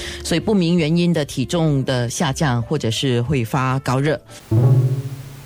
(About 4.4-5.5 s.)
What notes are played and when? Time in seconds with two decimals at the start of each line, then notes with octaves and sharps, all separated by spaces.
4.51 A2
4.57 B2
4.63 C#3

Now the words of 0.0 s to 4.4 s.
所以不明原因的体重的下降，或者是会发高热，